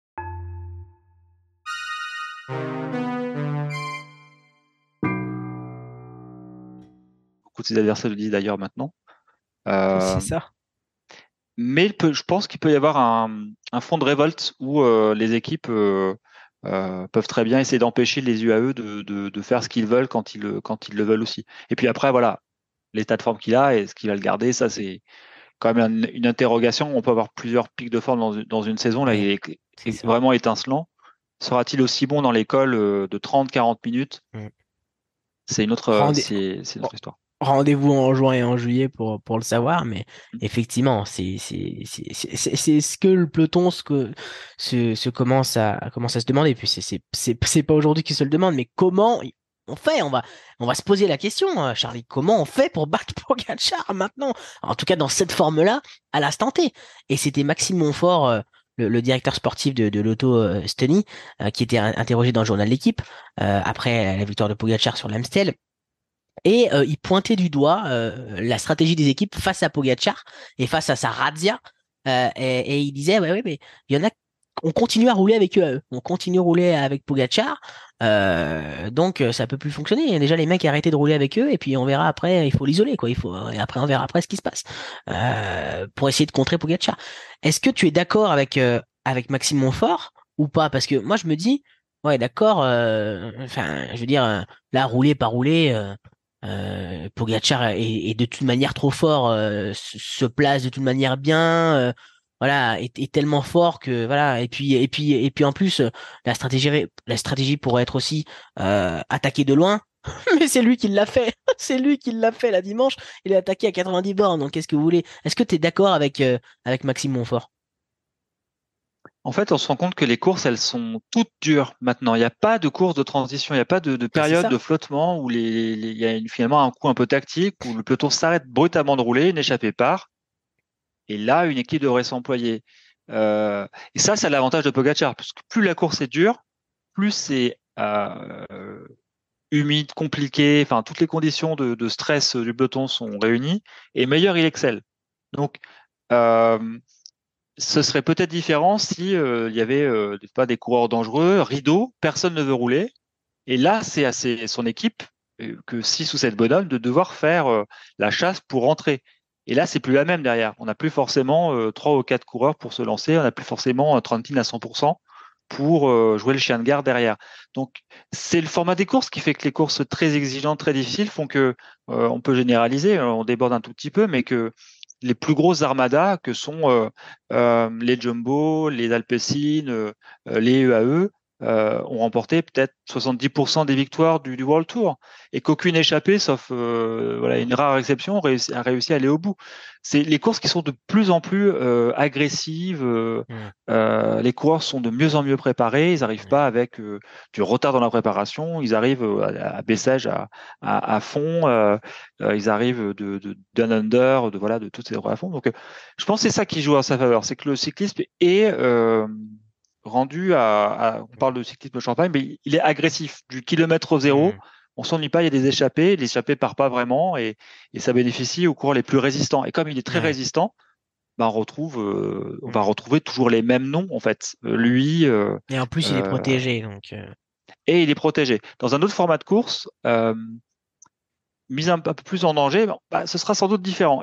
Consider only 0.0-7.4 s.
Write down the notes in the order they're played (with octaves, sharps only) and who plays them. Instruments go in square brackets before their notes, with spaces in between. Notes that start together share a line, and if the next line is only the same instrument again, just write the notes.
[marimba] F2
[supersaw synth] D#6 F6 F#6 A#6
C3 D#3
B3
D3
C6 C7 D7
[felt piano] B1 B5 D6 G6 C7 D7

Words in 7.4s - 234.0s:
Beaucoup de ses adversaires le disent d'ailleurs maintenant. Euh, c'est ça. Mais je pense qu'il peut y avoir un, un fond de révolte où euh, les équipes euh, peuvent très bien essayer d'empêcher les UAE de, de, de faire ce qu'ils veulent quand ils, quand ils le veulent aussi. Et puis après, voilà, l'état de forme qu'il a et ce qu'il va le garder, ça c'est quand même une, interrogation. On peut avoir plusieurs pics de forme dans, dans une saison. Là, il est, vraiment étincelant. Sera-t-il aussi bon dans l'école de 30-40 minutes? Mm. C'est une autre, c'est, une autre histoire. Rendez-vous en juin et en juillet pour, pour le savoir, mais mm. effectivement, c'est, c'est, c'est, c'est, ce que le peloton ce que, se, se commence à, commence à se demander. Et puis c'est, c'est pas aujourd'hui qu'il se le demande, mais comment on fait On va, on va se poser la question, hein, Charlie. Comment on fait pour battre Pogacar maintenant? En tout cas, dans cette forme-là, à l'instant T. Et c'était Maxime Montfort, euh, le, directeur sportif de, de l'auto euh, Steny, euh, qui était interrogé dans le journal L'équipe euh, après la victoire de Pogacar sur l'Amstel. Et il pointait du doigt la stratégie des équipes face à Pogacar et face à sa razzia. Et, et, il disait, ouais, ouais, mais il y en a on continue à rouler avec eux, on continue à rouler avec Pogacar, euh, donc ça peut plus fonctionner. Déjà les mecs arrêté de rouler avec eux et puis on verra après. Il faut l'isoler quoi. Il faut et après on verra après ce qui se passe euh, pour essayer de contrer Pogacar. Est-ce que tu es d'accord avec euh, avec Maxime Montfort ou pas? Parce que moi je me dis ouais d'accord. Euh, enfin je veux dire là rouler pas rouler. Euh, Pogacar est, de toute manière trop fort, se place de toute manière bien voilà est, tellement fort que voilà et puis et puis et puis en plus la stratégie la stratégie pourrait être aussi euh, attaquer de loin. Mais c'est lui qui l'a fait. C'est lui qui l'a fait la dimanche. Il est attaqué à 90 bornes. Donc qu'est-ce que vous voulez? Est-ce que tu es d'accord avec euh, avec Maxime Montfort en fait, on se rend compte que les courses, elles sont toutes dures maintenant. Il n'y a pas de course de transition, il n'y a pas de, de période de flottement où les, il y a finalement un coup un peu tactique où le peloton s'arrête brutalement de rouler, une échappée part et là, une équipe devrait s'employer. Euh, et ça, c'est l'avantage de Pogacar, parce que plus la course est dure, plus c'est euh, humide, compliqué, enfin toutes les conditions de, stress du peloton sont réunies, et meilleur il excelle. Donc, euh, ce serait peut-être différent si il y avait pas des coureurs dangereux, rideau, personne ne veut rouler, et là, c'est à son équipe que six ou sept bonhommes de devoir faire la chasse pour rentrer. Et là, c'est plus la même derrière. On n'a plus forcément euh, trois ou quatre coureurs pour se lancer. On n'a plus forcément un Trentine à 100% pour euh, jouer le chien de garde derrière. Donc, c'est le format des courses qui fait que les courses très exigeantes, très difficiles font que euh, on peut généraliser, on déborde un tout petit peu, mais que les plus grosses armadas que sont les Jumbo, les Alpecin, les EAE, euh, ont remporté peut-être 70% des victoires du, du, World Tour et qu'aucune échappée, sauf euh, voilà une rare exception, a réussi à aller au bout. C'est les courses qui sont de plus en plus euh, agressives. Euh, mmh. les coureurs sont de mieux en mieux préparés. Ils n'arrivent mmh. pas avec du retard dans la préparation. Ils arrivent à, à baissage à, à, à fond. ils arrivent de, de d'un under, de voilà de toutes ces à fond. Donc, je pense que c'est ça qui joue en sa faveur, c'est que le cyclisme est rendu à, on parle de cyclisme champagne, mais il est agressif du kilomètre zéro. Mmh. On s'ennuie pas, il y a des échappées, l'échappée part pas vraiment et, ça bénéficie aux coureurs les plus résistants. Et comme il est très résistant, bah, on retrouve, on va retrouver toujours les mêmes noms en fait. lui. et en plus, il est protégé, donc. Et il est protégé. Dans un autre format de course, mis un, peu plus en danger, bah, ce sera sans doute différent.